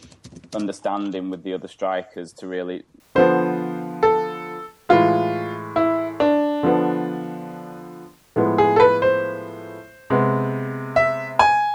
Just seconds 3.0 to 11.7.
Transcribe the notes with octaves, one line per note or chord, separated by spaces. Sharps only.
D3 F3 B3 C5
A4
A2 E3 G#3 F4
E4
D4
D3 F3 B3
A2 F3 G#3 B3
G#4
A4
B4
C5
C3 G#3 B3
E5
G#5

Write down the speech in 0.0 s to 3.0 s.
understanding with the other strikers to really